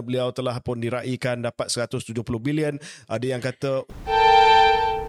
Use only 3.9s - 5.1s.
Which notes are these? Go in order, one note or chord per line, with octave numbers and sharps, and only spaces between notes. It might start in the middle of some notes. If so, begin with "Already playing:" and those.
A4 A#4 G5 A5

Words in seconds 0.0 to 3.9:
beliau telah pun diraikan dapat 170 bilion. Ada yang kata